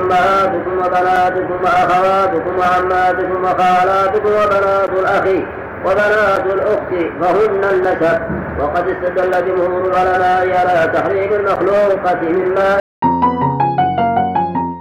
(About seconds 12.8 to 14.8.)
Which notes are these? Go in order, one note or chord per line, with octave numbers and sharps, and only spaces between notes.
F2 A#5
B3 B5
C#3 A#5
F3 G#5
F#1 F#5
A#3 F5
F#2 F#5
F3 G#5
F2 A#5